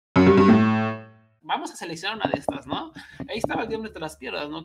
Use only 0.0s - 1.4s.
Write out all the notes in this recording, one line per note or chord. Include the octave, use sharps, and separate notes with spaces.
F#2
G2
G2
A2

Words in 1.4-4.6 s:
Vamos a seleccionar una de estas, ¿no? Ahí estaba el Diablo de las Piedras, ¿no?